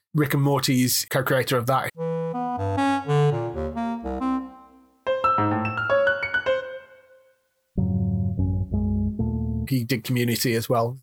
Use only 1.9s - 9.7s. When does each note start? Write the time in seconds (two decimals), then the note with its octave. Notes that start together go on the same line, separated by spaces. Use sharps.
1.97 E3
2.34 B3
2.57 G2
2.77 C#4
3.07 D3
3.32 A#2
3.54 D#2
3.76 A#3
4.03 C2
4.21 C4
5.07 C5
5.24 E6
5.38 G#2
5.51 A2
5.65 E7
5.77 F6
5.90 C#5
6.07 F#6
6.23 C#7
6.34 F#6
6.46 C5
7.77 F2 G#2 C#3 F#3
8.37 A1 F#2 C#4
8.71 B1 F#2 G#3
9.19 D#2 A#2 A3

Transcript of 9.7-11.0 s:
He did Community as well.